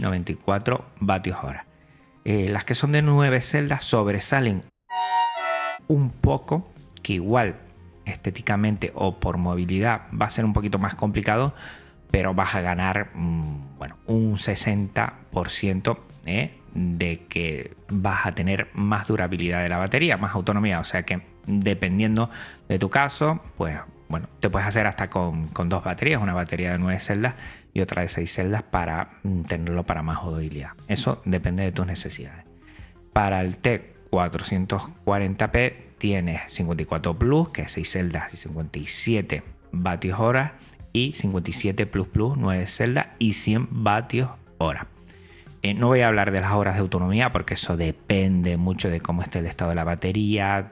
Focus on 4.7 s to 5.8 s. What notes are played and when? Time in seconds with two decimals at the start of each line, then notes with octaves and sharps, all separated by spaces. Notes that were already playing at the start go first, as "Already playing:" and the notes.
4.90 G3 F#5 A#5
5.35 D4 F#4 E5